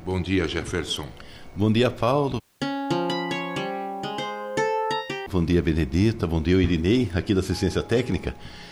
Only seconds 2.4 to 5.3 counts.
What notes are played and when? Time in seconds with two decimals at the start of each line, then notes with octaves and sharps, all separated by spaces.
2.62 C#4
2.90 F3
3.10 B5
3.31 C#5
3.56 G3
4.03 G#3
4.18 C5
4.57 A4
4.91 A#5
5.10 G4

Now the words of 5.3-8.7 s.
Bom dia, Benedita. Bom dia, Irinei, aqui da Assistência Técnica.